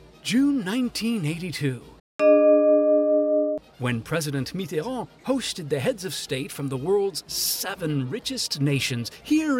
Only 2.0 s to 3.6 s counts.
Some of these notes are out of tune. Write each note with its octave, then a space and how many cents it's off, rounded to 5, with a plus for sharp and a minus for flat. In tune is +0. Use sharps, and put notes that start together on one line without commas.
D4 +0 G#4 +0 D#5 -25